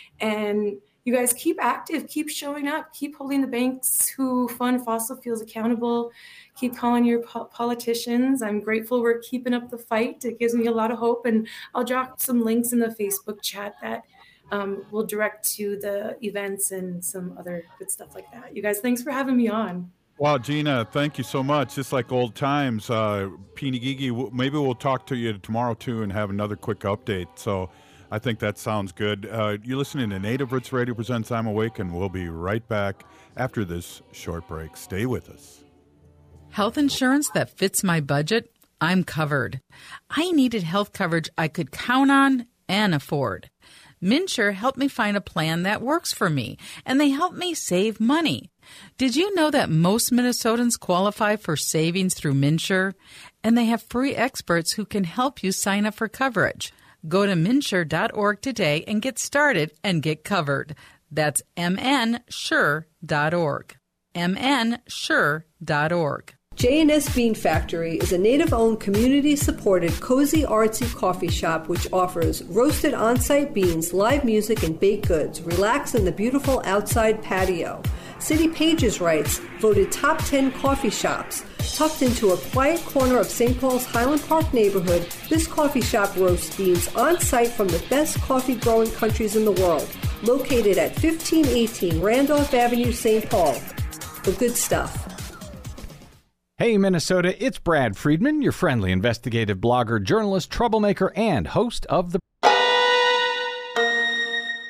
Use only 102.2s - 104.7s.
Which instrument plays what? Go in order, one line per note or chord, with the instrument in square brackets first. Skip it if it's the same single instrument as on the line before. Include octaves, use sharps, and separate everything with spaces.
[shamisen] G4 F#5 G#5 [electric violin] B4 A#5
[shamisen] A#3 [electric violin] A#6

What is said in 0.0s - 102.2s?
And you guys keep active, keep showing up, keep holding the banks who fund fossil fuels accountable, keep calling your po- politicians. I'm grateful we're keeping up the fight. It gives me a lot of hope. And I'll drop some links in the Facebook chat that um, will direct to the events and some other good stuff like that. You guys, thanks for having me on. Wow, Gina, thank you so much. Just like old times, uh, Gigi, maybe we'll talk to you tomorrow too and have another quick update. So I think that sounds good. Uh, you're listening to Native Roots Radio Presents I'm Awake, and we'll be right back after this short break. Stay with us. Health insurance that fits my budget? I'm covered. I needed health coverage I could count on and afford. MNsure helped me find a plan that works for me, and they helped me save money. Did you know that most Minnesotans qualify for savings through MNsure? And they have free experts who can help you sign up for coverage. Go to mnsure.org today and get started and get covered. That's mnsure.org. mnsure.org. J&S Bean Factory is a native-owned, community-supported, cozy, artsy coffee shop which offers roasted on-site beans, live music, and baked goods. Relax in the beautiful outside patio. City Pages writes, voted top 10 coffee shops. Tucked into a quiet corner of St. Paul's Highland Park neighborhood, this coffee shop roasts beans on site from the best coffee growing countries in the world. Located at 1518 Randolph Avenue, St. Paul. The good stuff. Hey, Minnesota, it's Brad Friedman, your friendly investigative blogger, journalist, troublemaker, and host of the